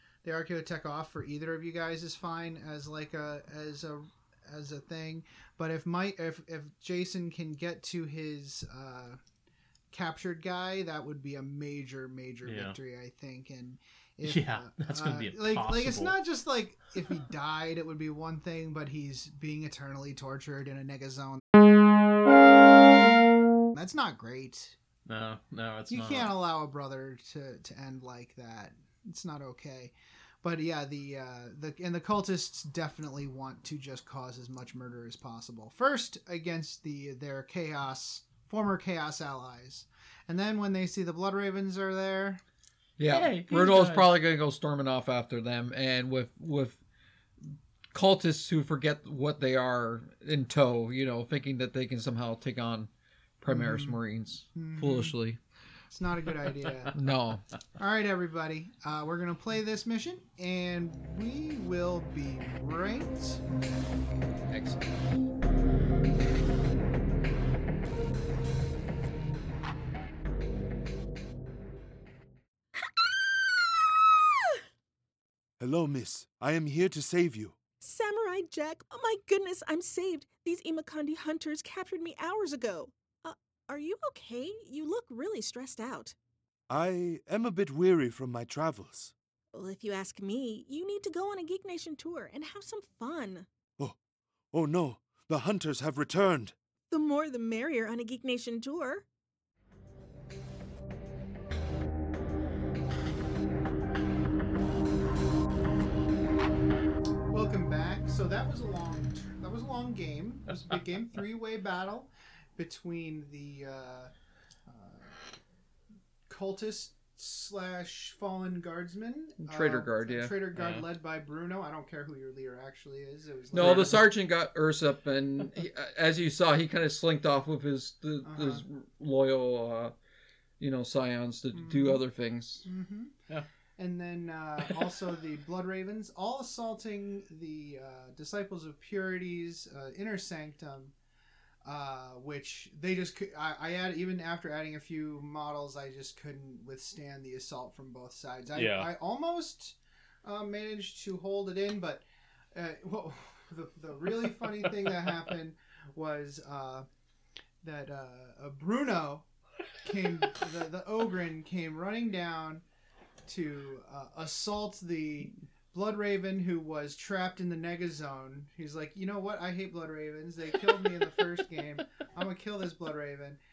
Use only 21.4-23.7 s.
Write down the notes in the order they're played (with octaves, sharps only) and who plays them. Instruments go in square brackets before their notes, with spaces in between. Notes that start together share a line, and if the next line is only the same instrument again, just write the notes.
[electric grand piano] G#3
[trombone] C#4 [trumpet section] A#4 F5
[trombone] A#3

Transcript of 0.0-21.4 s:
the Archaeotech off for either of you guys is fine as like a as a as a thing. But if Mike if if Jason can get to his uh, captured guy, that would be a major major Yeah. victory, I think. And if, Yeah, that's gonna be uh, like like it's not just like if he died, it would be one thing, but he's being eternally tortured in a nega zone.